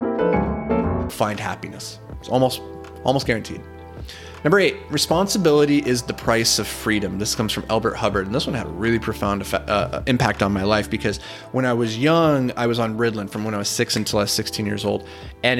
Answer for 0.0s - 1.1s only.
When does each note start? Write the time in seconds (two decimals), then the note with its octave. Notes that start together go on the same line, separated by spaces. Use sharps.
0.01 A#3 C4 E4 G4 A#4
0.18 F3 D4 D#4 A4 B4 C5
0.33 C#2 G#2 G4 G#5 C#7
0.47 D2
0.69 F3 A3 A#3 C#4 A4
0.83 F1 B1 E2 B2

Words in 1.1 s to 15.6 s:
find happiness. It's almost almost guaranteed. Number eight, responsibility is the price of freedom. This comes from Elbert Hubbard, and this one had a really profound effect, uh, impact on my life because when I was young, I was on Ritalin from when I was six until I was 16 years old, and